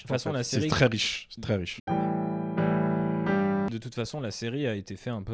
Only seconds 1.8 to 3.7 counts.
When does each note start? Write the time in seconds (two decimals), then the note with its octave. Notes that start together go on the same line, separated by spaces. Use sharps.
1.87 A2 E3 G3 G5
2.57 A2 E3 G3
3.26 G2 G3 G4